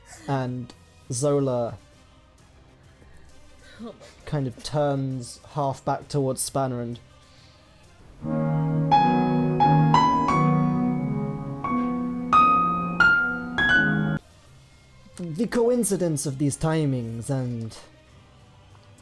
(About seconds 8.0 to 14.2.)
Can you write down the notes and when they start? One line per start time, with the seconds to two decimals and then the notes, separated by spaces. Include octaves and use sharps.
8.24 D#3 A#3 C#4
8.92 D#3 F#3 B3 G#5
9.60 D#3 A#3 C#4 G#5
9.94 B5
10.28 D#3 F#3 B3 C#6
10.96 C#3 G#3 C#4
11.64 F3 B3 C#6
12.33 F3 A#3 C#4 D#6
13.00 F3 B3 F6
13.58 G#6
13.69 D#3 G#3 C#4 F#6